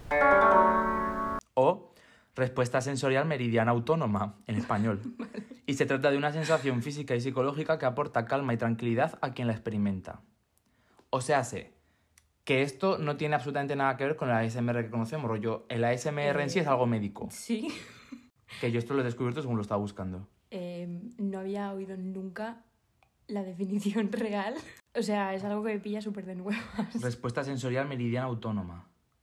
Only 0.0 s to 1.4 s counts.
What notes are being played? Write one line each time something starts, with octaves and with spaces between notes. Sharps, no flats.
D3
C#4
G3
A3
F#3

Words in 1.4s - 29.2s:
o respuesta sensorial meridiana autónoma en español. Y se trata de una sensación física y psicológica que aporta calma y tranquilidad a quien la experimenta. O sea, sé que esto no tiene absolutamente nada que ver con la ASMR que conocemos, rollo. El ASMR en sí es algo médico. Sí. Que yo esto lo he descubierto según lo estaba buscando. Eh, no había oído nunca la definición real. O sea, es algo que me pilla súper de nuevas. Respuesta sensorial meridiana autónoma.